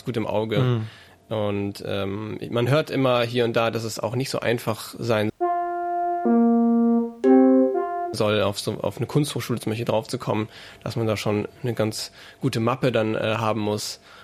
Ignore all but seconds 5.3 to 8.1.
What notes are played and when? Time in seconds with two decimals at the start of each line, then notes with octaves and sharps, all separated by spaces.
5.40 F4
6.25 A#3
7.24 C4 G4
7.74 F4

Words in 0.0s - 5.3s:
gut im Auge. Mhm. Und ähm, man hört immer hier und da, dass es auch nicht so einfach sein